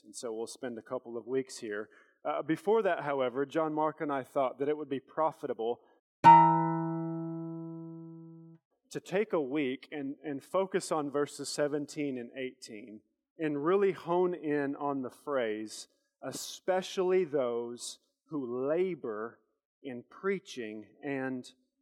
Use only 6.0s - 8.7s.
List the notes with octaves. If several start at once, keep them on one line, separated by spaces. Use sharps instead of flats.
E3 A#5